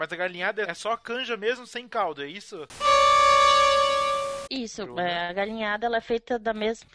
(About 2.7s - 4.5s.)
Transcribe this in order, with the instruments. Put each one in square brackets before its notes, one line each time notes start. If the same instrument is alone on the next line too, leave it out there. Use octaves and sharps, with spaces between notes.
[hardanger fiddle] C#5 D5